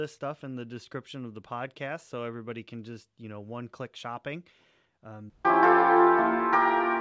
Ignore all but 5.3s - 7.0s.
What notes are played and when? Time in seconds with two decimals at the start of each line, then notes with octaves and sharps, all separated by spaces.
5.45 F3 C#4 E4 G4
5.63 F4 A4
6.17 A#3 E4
6.53 G4 A#4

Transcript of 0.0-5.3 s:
this stuff in the description of the podcast, so everybody can just you know one click shopping. Um,